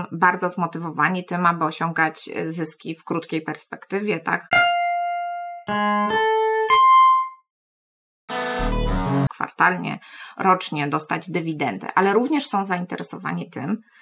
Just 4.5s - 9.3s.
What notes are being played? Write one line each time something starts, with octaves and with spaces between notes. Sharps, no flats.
F5
G#3
A4
C6
A3 B3
D#1
B4
F#2
C#3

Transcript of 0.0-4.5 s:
bardzo zmotywowani tym, aby osiągać zyski w krótkiej perspektywie, tak?